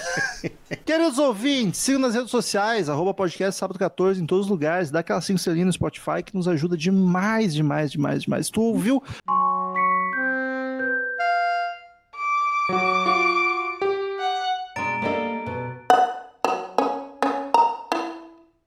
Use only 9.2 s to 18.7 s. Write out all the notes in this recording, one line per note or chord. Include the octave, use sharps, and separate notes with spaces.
F#3 G#5 C6 C#6
C#6 B6 C#7
C4 G6
B4 G6
F5
D6
F#3 F#4
F4 F#4
G4
F#5
B2 G#3 D4 A#5 A6 D7
G3 A#3 D4 A4 D#5
B2
F#5
F#3
C#4
C#4
A#5
E4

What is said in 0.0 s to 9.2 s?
Queridos ouvintes, sigam nas redes sociais, arroba podcast sábado 14 em todos os lugares, dá aquela 5 estrelinhas no Spotify que nos ajuda demais, demais, demais, demais. Tu ouviu